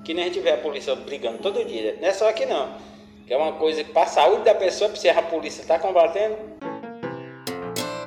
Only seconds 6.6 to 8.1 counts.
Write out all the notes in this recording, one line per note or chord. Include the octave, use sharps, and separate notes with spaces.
E3 A3 C#4
A#3
C3 E3
F2
A#1
E3 D4 C5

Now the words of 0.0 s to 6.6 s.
Que nem a gente vê a polícia brigando todo dia. Não é só aqui não. Que é uma coisa para a saúde da pessoa, se a polícia está combatendo,